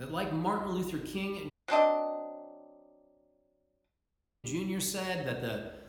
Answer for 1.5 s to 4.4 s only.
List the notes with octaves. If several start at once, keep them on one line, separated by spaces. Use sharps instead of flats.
F#3 C4 D4 D#5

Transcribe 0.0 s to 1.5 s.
That, like Martin Luther King